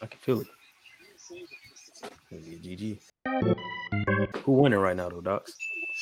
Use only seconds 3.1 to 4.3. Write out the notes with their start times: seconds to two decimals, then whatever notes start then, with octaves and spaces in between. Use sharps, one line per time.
3.26 C4 D#5 G5
3.42 A2 F3 F#3 A4 C#6
3.58 B5
3.92 G#2 F5
4.07 G#2 G3 C5 C#5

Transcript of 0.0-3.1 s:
I can feel it. GG.